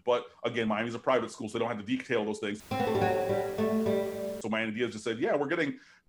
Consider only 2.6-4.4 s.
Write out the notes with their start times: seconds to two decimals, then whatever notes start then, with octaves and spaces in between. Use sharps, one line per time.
2.71 C4
2.80 B3
2.87 A3
2.95 G3
3.01 F#3
3.29 G3
3.58 A3
3.86 G3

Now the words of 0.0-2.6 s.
But again, Miami's a private school, so they don't have to detail those things.